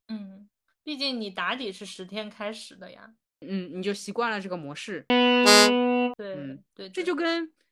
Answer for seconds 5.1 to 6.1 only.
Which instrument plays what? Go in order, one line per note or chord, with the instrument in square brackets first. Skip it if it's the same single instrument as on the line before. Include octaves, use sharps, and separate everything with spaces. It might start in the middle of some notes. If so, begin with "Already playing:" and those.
Already playing: [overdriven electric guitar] B3
[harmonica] G#3